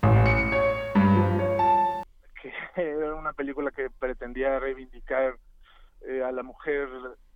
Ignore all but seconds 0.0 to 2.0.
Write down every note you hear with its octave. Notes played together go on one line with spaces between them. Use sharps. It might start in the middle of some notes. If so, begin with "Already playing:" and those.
A1
C#7
C#5
G2
F3
C#5
A5